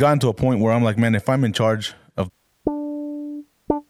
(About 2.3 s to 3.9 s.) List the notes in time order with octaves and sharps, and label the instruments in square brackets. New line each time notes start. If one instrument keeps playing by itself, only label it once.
[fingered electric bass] D4
D4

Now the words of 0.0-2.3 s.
gotten to a point where I'm like, man, if I'm in charge of